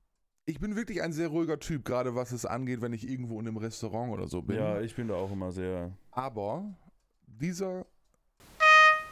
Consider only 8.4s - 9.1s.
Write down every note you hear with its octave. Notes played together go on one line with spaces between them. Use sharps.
D#5